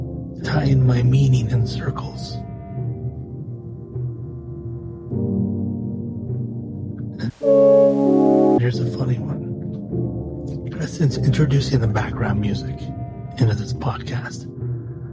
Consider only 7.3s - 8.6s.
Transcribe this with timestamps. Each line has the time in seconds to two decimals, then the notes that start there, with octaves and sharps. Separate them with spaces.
7.43 C#3 G#3 C#4 A4 C#5
8.06 D#4 F#4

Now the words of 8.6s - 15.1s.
here's a funny one. Since introducing the background music into this podcast,